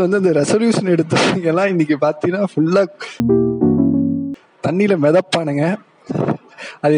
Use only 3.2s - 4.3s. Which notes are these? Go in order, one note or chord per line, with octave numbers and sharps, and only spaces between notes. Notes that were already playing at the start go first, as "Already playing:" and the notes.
Already playing: E2 B2 A#3
E4 G4
G2 E3 A#3 D4 F#4
C#4 E4
C#4